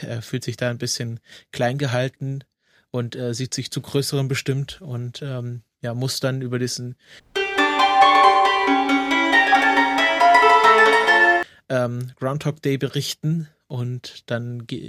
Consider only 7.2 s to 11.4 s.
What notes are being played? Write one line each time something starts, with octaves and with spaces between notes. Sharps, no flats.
G4
D4 D6
G4 C6
D4 C#6
C#6
G4 C6
G4 B5
C#4
C#4
E4
G4 A#5
G#5
C#4
A5
C#4 A#5
E4 B5
F4 B5
B5
A4
B5
A3 A#5
A5
C#4
A#5
F4 A5